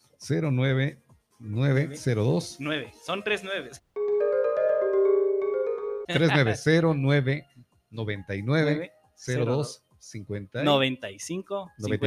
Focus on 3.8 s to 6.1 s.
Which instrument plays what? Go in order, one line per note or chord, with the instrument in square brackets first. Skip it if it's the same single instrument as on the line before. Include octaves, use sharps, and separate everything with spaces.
[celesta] G#4
G#4
A#4 D5
C5
A#4 D5
C5 D#5
A#4 D5
G4
G4
G#4
G#4
C5
A#4
G#4